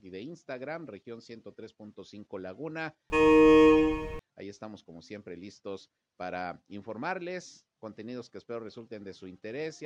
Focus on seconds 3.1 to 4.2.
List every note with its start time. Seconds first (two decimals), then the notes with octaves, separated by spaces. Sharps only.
3.13 D#3